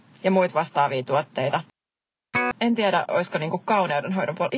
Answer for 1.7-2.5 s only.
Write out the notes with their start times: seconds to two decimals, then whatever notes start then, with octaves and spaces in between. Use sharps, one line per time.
2.35 B3 F#4 C#5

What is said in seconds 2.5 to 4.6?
En tiedä, olisiko niinku kauneudenhoidon puolella.